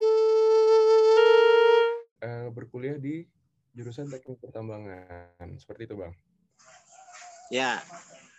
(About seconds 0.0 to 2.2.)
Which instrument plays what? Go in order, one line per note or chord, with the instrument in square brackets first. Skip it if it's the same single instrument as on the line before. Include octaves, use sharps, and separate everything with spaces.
[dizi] A4
[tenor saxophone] A#4